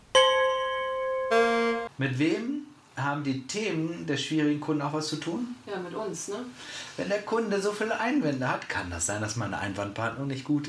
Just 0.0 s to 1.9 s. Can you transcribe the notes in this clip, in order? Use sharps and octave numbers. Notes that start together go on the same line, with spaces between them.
C5 C6 G#6 C#7 G7
A#3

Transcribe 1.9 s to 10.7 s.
Mit wem haben die Themen der schwierigen Kunden auch was zu tun? Ja, mit uns, ne? Wenn der Kunde so viele Einwände hat, kann das sein, dass meine Einwandbehandlung nicht gut